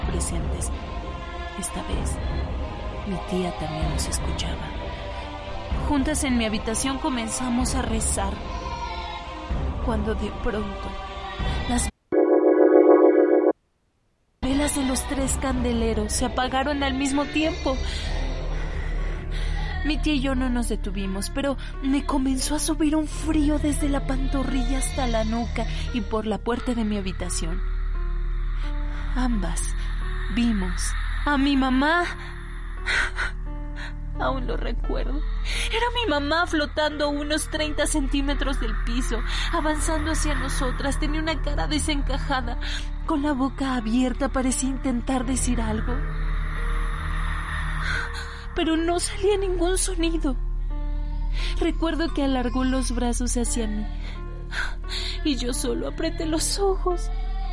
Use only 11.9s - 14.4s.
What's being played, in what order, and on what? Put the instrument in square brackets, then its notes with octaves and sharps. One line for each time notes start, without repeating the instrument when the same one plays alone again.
[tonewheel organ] D#4 F4 F#4 G#4 B4 C#5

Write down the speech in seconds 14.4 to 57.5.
velas de los tres candeleros se apagaron al mismo tiempo. Mi tía y yo no nos detuvimos, pero me comenzó a subir un frío desde la pantorrilla hasta la nuca y por la puerta de mi habitación. Ambas vimos a mi mamá. Aún lo recuerdo. Era mi mamá flotando unos 30 centímetros del piso, avanzando hacia nosotras. Tenía una cara desencajada, con la boca abierta, parecía intentar decir algo pero no salía ningún sonido. Recuerdo que alargó los brazos hacia mí y yo solo apreté los ojos